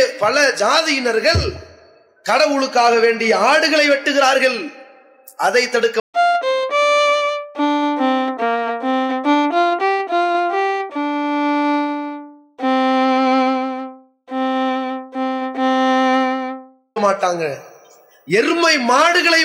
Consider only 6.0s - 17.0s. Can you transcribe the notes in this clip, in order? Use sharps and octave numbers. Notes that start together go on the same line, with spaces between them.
F5
C5
D5
D4
C4
A#3
C4
D4
F4
G4
F4
G4
D4
C4
C4
C4
C4